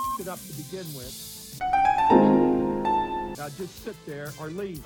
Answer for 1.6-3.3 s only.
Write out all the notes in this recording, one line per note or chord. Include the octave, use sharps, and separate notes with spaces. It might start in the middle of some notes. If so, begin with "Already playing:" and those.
F#5
G5
G#5
A5
D#3 G#3 C4 F4 A#5
A5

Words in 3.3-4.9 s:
Now just sit there or leave.